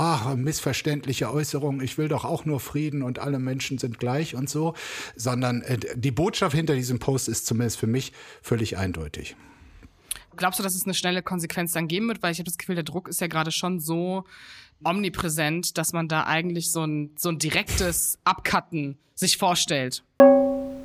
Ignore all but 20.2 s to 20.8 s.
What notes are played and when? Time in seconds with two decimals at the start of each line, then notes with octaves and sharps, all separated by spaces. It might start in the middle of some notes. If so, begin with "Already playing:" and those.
Already playing: C4 C#5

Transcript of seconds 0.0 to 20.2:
ach, missverständliche Äußerungen, ich will doch auch nur Frieden und alle Menschen sind gleich und so, sondern äh, die Botschaft hinter diesem Post ist zumindest für mich völlig eindeutig. Glaubst du, dass es eine schnelle Konsequenz dann geben wird? Weil ich habe das Gefühl, der Druck ist ja gerade schon so omnipräsent, dass man da eigentlich so ein, so ein direktes Abcutten sich vorstellt.